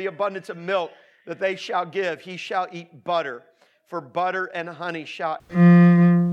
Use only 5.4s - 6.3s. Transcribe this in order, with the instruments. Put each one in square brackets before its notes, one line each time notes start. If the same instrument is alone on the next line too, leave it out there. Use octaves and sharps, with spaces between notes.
[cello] F3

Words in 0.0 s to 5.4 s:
the abundance of milk that they shall give, he shall eat butter. For butter and honey shall